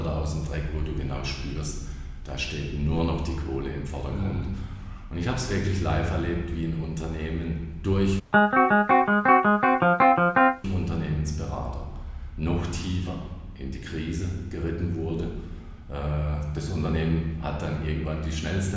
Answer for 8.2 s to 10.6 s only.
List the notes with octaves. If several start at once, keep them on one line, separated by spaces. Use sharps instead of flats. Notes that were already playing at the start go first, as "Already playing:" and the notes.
G#3
C4 F#4
G#3
C4 F#4
G#3
C4 F#4
G#3
C4 F#4
F3
C4 F4
F3
C4 F4